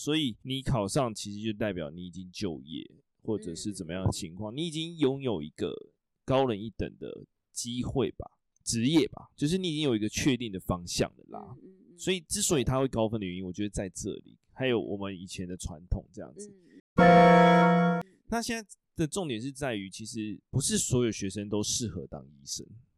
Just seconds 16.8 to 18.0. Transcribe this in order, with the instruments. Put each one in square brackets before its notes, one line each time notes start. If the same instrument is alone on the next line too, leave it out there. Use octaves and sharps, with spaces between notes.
[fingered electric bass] F3 [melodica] E4 A#4 C#6 [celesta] B4 F5 A6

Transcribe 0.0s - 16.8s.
所以你考上，其实就代表你已经就业，或者是怎么样的情况，你已经拥有一个高人一等的机会吧，职业吧，就是你已经有一个确定的方向了啦。所以之所以它会高分的原因，我觉得在这里，还有我们以前的传统这样子。